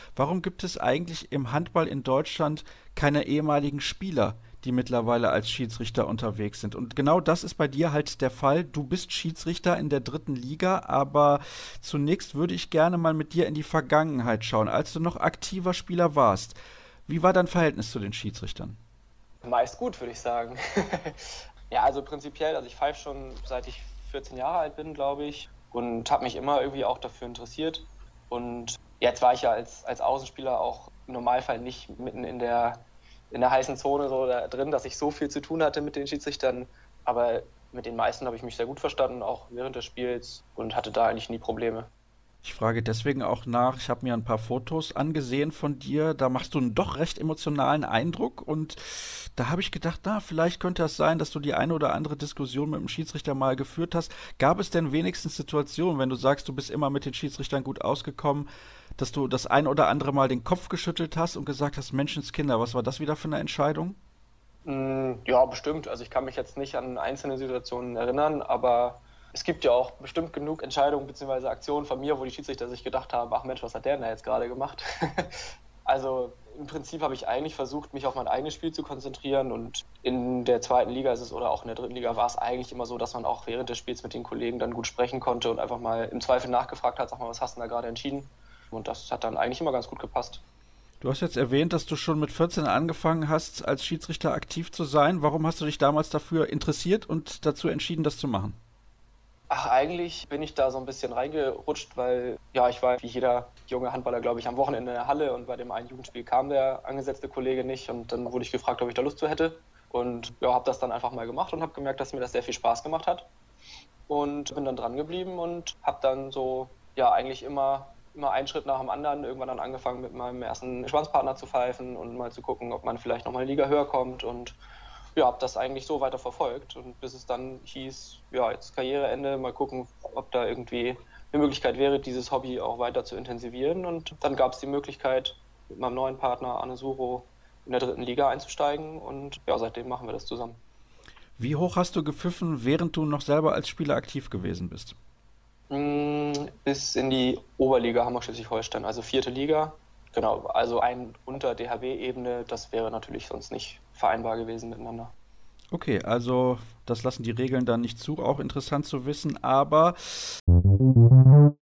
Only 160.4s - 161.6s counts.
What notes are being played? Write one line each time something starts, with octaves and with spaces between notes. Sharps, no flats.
F2
G2
C3
A#2
C3
C3
D3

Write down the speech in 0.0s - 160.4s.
warum gibt es eigentlich im Handball in Deutschland keine ehemaligen Spieler? die mittlerweile als Schiedsrichter unterwegs sind. Und genau das ist bei dir halt der Fall. Du bist Schiedsrichter in der dritten Liga, aber zunächst würde ich gerne mal mit dir in die Vergangenheit schauen, als du noch aktiver Spieler warst. Wie war dein Verhältnis zu den Schiedsrichtern? Meist gut, würde ich sagen. ja, also prinzipiell, also ich pfeife schon seit ich 14 Jahre alt bin, glaube ich, und habe mich immer irgendwie auch dafür interessiert. Und jetzt war ich ja als, als Außenspieler auch im Normalfall nicht mitten in der in der heißen Zone so da drin, dass ich so viel zu tun hatte mit den Schiedsrichtern. Aber mit den meisten habe ich mich sehr gut verstanden, auch während des Spiels und hatte da eigentlich nie Probleme. Ich frage deswegen auch nach, ich habe mir ein paar Fotos angesehen von dir, da machst du einen doch recht emotionalen Eindruck und da habe ich gedacht, na, vielleicht könnte es sein, dass du die eine oder andere Diskussion mit dem Schiedsrichter mal geführt hast. Gab es denn wenigstens Situationen, wenn du sagst, du bist immer mit den Schiedsrichtern gut ausgekommen, dass du das ein oder andere Mal den Kopf geschüttelt hast und gesagt hast, Menschenskinder, was war das wieder für eine Entscheidung? Mm, ja, bestimmt. Also ich kann mich jetzt nicht an einzelne Situationen erinnern, aber es gibt ja auch bestimmt genug Entscheidungen bzw. Aktionen von mir, wo die Schiedsrichter sich gedacht haben, ach Mensch, was hat der denn da jetzt gerade gemacht? also im Prinzip habe ich eigentlich versucht, mich auf mein eigenes Spiel zu konzentrieren und in der zweiten Liga ist es oder auch in der dritten Liga war es eigentlich immer so, dass man auch während des Spiels mit den Kollegen dann gut sprechen konnte und einfach mal im Zweifel nachgefragt hat, sag mal, was hast du da gerade entschieden? Und das hat dann eigentlich immer ganz gut gepasst. Du hast jetzt erwähnt, dass du schon mit 14 angefangen hast, als Schiedsrichter aktiv zu sein. Warum hast du dich damals dafür interessiert und dazu entschieden, das zu machen? Ach, eigentlich bin ich da so ein bisschen reingerutscht, weil ja, ich war wie jeder junge Handballer, glaube ich, am Wochenende in der Halle und bei dem einen Jugendspiel kam der angesetzte Kollege nicht und dann wurde ich gefragt, ob ich da Lust zu hätte. Und ja, habe das dann einfach mal gemacht und habe gemerkt, dass mir das sehr viel Spaß gemacht hat. Und bin dann dran geblieben und habe dann so ja eigentlich immer immer einen Schritt nach dem anderen irgendwann dann angefangen mit meinem ersten Schwanzpartner zu pfeifen und mal zu gucken, ob man vielleicht nochmal eine Liga höher kommt und ja, habe das eigentlich so weiter verfolgt und bis es dann hieß, ja, jetzt Karriereende, mal gucken, ob da irgendwie eine Möglichkeit wäre, dieses Hobby auch weiter zu intensivieren. Und dann gab es die Möglichkeit, mit meinem neuen Partner Anne Suro in der dritten Liga einzusteigen und ja, seitdem machen wir das zusammen. Wie hoch hast du gepfiffen, während du noch selber als Spieler aktiv gewesen bist? Mm, bis in die Oberliga Hamburg-Schleswig-Holstein, also vierte Liga. Genau, also ein unter DHB-Ebene, das wäre natürlich sonst nicht vereinbar gewesen miteinander. Okay, also das lassen die Regeln dann nicht zu, auch interessant zu wissen, aber